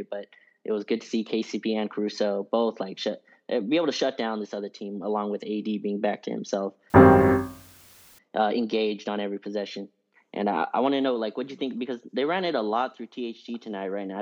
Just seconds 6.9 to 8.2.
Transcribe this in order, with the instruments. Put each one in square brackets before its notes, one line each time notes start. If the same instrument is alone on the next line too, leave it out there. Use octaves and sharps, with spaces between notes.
[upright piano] G#1 F#2 D#3 G3 C4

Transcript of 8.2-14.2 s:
uh, engaged on every possession. And I, I want to know, like, what do you think? Because they ran it a lot through THT tonight, right now.